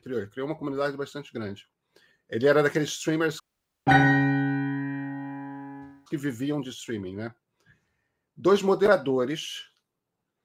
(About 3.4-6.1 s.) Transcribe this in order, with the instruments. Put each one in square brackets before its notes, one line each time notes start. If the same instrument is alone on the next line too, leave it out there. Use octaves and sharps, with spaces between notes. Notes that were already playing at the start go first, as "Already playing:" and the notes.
[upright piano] C#3 G5 F#6 A#6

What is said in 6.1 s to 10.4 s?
que viviam de streaming, né? Dois moderadores